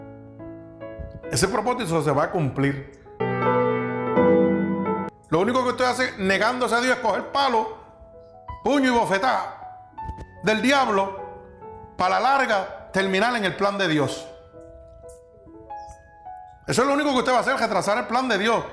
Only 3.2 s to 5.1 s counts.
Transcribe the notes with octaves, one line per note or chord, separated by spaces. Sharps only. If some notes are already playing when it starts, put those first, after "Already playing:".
Already playing: B2 F#3 B3 G4 A4
A4
B4
A4
F#2 E3 G3 B3 B4
A4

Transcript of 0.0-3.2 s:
Ese propósito se va a cumplir.